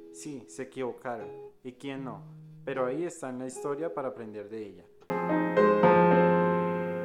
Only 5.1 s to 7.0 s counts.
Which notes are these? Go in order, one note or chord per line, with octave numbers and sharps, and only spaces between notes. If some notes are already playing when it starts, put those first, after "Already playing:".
Already playing: F3 C4 G#4
D#4
G#3 C5
F3
C4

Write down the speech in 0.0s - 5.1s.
sí, se equivocaron, y quién no, pero ahí está en la historia para aprender de ella,